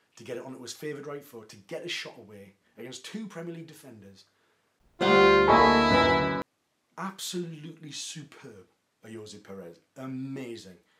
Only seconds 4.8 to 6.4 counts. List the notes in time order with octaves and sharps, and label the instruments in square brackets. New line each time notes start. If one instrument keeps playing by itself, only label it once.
[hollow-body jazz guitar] D2 C5 F#5 [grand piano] G3 [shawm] F4
[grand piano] A#3 D#5 B5 [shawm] E4 [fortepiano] A4 G#5 C#6
[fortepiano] F#2 B4 G#5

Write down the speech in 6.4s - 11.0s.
absolutely superb Ayoze Perez. Amazing.